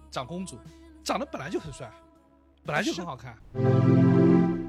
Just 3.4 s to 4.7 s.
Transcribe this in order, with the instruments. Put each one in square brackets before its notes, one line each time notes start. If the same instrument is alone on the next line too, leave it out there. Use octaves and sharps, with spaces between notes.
[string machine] A2 C3 F3 C4 E4 G4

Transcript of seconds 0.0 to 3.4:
长公主，长得本来就很帅，本来就很好看。